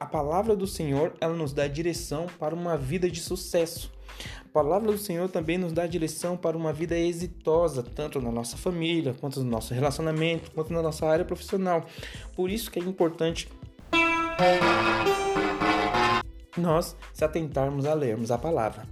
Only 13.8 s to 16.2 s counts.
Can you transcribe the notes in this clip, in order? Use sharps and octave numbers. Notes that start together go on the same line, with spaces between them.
E4
F3
G#2
G4
G2
G2
A2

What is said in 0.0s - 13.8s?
palavra do Senhor ela nos dá direção para uma vida de sucesso. A palavra do Senhor também nos dá direção para uma vida exitosa, tanto na nossa família, quanto no nosso relacionamento, quanto na nossa área profissional. Por isso que é importante